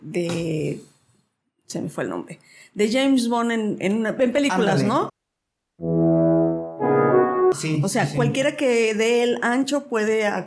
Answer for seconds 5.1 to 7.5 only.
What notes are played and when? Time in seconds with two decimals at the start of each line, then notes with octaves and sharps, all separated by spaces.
5.81 E2 E3
6.80 A#1 C#3 B3 D#4 G#4 A#4
7.11 F#4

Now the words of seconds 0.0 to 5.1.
de... se me fue el nombre de James Bond en, en, películas, ¿no?